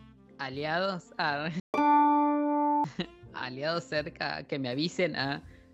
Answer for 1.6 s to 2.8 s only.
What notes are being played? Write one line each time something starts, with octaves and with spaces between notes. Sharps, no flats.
D4 D6